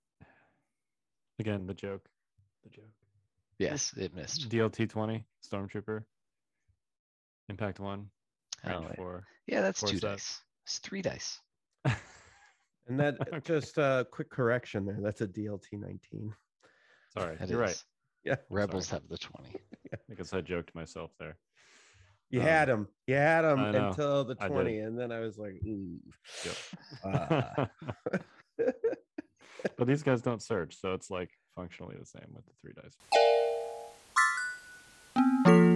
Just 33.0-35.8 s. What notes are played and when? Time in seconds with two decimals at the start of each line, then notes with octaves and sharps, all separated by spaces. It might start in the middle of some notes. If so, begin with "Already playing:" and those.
33.12 A#4 D5 E5 F5 G5 G#5
34.16 C6 D6 E6 F6 A6 B6
34.37 F#6
35.16 B3 C4
35.45 F3 A#3 F4 A4 B6 F7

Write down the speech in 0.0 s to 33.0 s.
Again, the joke. The joke. Yes, it missed. DLT twenty stormtrooper. Impact one. Oh, Range yeah. four. yeah, that's two set. dice. It's three dice. And that Okay. just a quick correction there. That's a DLT 19. Sorry, That you're right. Yeah. Rebels Sorry. have the 20. I guess I joked myself there. You Um, had him. You had him until the 20. And then I was like, ooh. Yep. Ah. but these guys don't search, so it's like functionally the same with the three dice